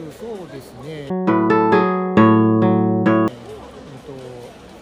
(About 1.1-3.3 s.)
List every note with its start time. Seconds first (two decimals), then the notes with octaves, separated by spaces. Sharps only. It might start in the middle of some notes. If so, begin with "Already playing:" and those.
Already playing: F#3
1.27 A2 B4
1.50 A4
1.72 F#3 G#4
2.17 A2 C#5
2.62 F#3
3.06 A2 C#5